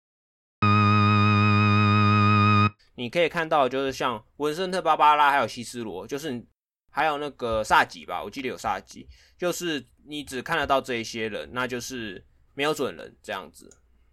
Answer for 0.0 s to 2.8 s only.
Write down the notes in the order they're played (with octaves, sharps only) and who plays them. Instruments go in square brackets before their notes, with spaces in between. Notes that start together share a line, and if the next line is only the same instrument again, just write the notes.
[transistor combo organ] G#2 D#6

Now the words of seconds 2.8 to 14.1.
你可以看到就是像文森特、芭芭拉还有西斯罗，就是还有那个萨吉吧，我记得有萨吉，就是你只看得到这一些人，那就是没有准人这样子。